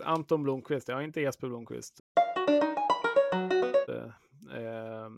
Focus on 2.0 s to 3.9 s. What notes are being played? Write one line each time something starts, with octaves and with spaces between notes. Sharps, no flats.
F5
F#4
D4
D#4
G#5
B5
A#4
C#5
F#3
F#4
B3
C#5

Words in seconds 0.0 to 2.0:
Anton Blomqvist. Ja, inte Jesper Blomqvist.